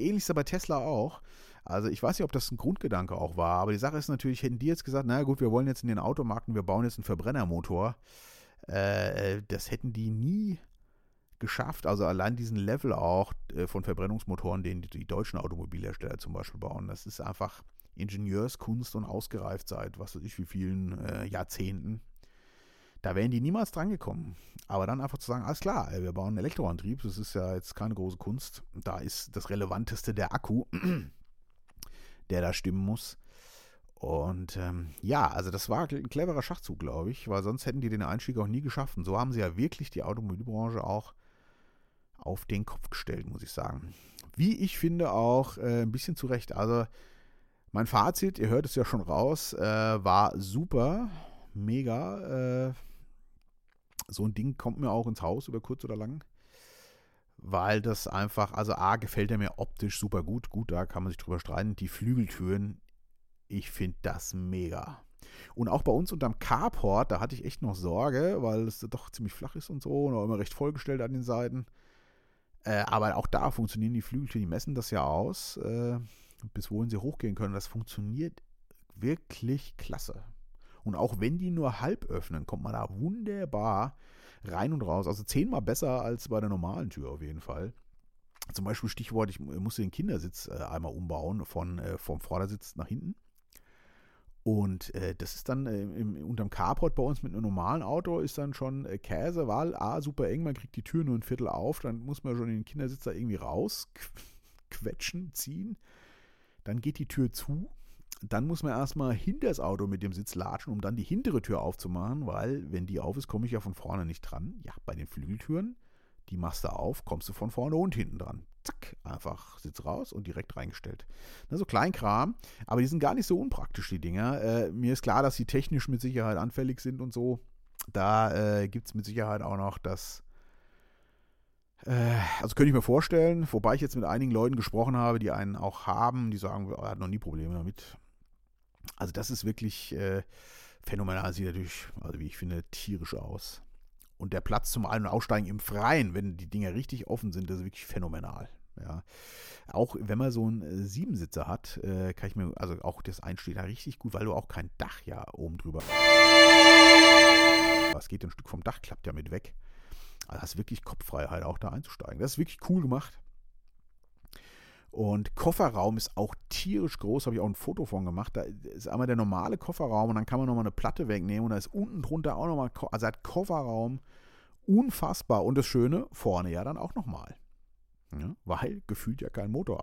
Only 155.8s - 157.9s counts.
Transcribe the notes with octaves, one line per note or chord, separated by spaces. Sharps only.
E4 D5 A5 C7